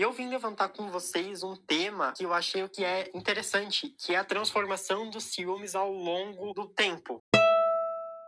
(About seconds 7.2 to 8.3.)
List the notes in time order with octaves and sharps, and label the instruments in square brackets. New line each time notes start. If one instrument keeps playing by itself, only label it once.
[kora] E5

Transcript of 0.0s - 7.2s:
E eu vim levantar com vocês um tema que eu achei que é interessante, que é a transformação dos ciúmes ao longo do tempo.